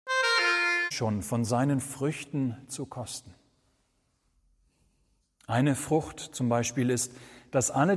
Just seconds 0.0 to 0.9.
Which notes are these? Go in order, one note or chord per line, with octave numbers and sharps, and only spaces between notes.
C5
A#4
F4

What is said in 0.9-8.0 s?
schon von seinen Früchten zu kosten. Eine Frucht zum Beispiel ist, dass alle,